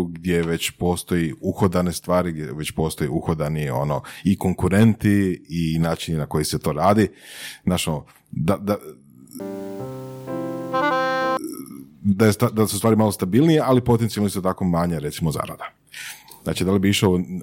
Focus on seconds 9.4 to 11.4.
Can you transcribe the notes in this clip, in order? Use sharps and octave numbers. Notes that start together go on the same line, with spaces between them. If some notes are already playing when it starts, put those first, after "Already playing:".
Already playing: A2 G3 D4
C3
F3 C4 E4
E3 C4
D4
C4
A#3 E4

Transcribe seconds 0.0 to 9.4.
gdje već postoji uhodane stvari, gdje već postoji uhodani ono i konkurenti i načini na koji se to radi. Znaš, ono, da, da,